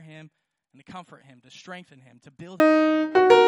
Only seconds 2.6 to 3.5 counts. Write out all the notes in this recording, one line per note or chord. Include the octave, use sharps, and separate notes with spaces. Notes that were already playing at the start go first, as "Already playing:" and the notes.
Already playing: D#4
F#4
A#4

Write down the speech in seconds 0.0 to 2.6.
him and to comfort him, to strengthen him, to build